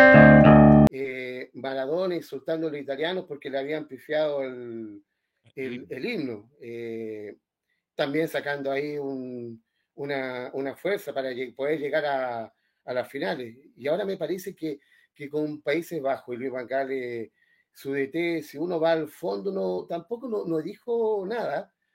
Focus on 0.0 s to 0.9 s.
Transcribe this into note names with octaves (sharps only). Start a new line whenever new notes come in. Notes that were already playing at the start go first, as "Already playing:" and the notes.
Already playing: C4 D5 G5
D2 D#5
D2 D#5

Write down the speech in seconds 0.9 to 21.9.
Maradona insultando a los italianos porque le habían pifiado el, el, himno. Eh, también sacando ahí una, fuerza para poder llegar a, las finales. Y ahora me parece que, con Países Bajos y Luis Van su DT, si uno va al fondo, no, tampoco no, dijo nada